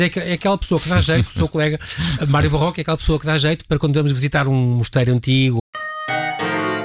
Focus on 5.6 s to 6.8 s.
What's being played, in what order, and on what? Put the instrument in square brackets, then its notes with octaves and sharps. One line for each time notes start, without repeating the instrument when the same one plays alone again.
[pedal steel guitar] D#5
[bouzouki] D#3 [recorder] F#5
[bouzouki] A2 [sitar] D#3 F3 [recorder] A#4
[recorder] F#4 [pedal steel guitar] F5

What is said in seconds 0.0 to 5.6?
É, é, aquela pessoa que dá jeito, o seu colega Mário Barroco, é aquela pessoa que dá jeito para quando vamos visitar um mosteiro antigo